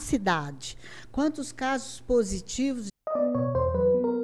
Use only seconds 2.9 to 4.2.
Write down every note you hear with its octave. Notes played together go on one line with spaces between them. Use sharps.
D#5
B3 D5
B2 C#5
E2 C5
F#3 B4
B3
A#4